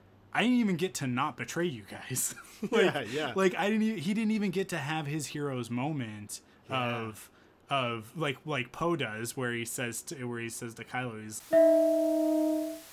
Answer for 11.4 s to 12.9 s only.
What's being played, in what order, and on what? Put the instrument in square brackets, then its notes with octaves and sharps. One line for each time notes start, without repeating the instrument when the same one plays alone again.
[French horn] D#4 [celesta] E5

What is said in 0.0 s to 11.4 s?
I didn't even get to not betray you guys. like, Yeah, yeah. Like I didn't. e- He didn't even get to have his hero's moment of of like like Poe does, where he says to, where he says to Kylo, he's